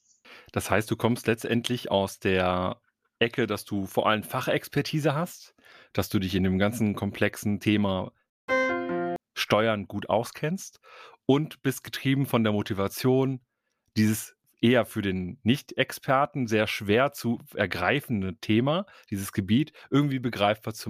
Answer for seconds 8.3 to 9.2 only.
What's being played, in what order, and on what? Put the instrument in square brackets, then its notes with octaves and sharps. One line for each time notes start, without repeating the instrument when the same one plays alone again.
[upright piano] C4 [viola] C5
[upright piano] F4
F3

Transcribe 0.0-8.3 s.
Das heißt, du kommst letztendlich aus der Ecke, dass du vor allem Fachexpertise hast, dass du dich in dem ganzen komplexen Thema